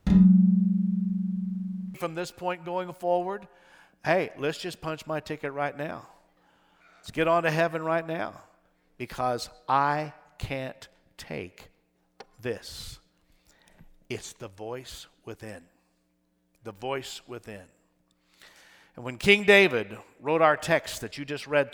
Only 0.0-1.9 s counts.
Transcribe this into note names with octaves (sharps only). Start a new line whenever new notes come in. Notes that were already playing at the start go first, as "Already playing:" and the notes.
F#3 G#3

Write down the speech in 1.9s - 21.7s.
from this point going forward, hey, let's just punch my ticket right now. Let's get on to heaven right now because I can't take this. It's the voice within. The voice within. And when King David wrote our text that you just read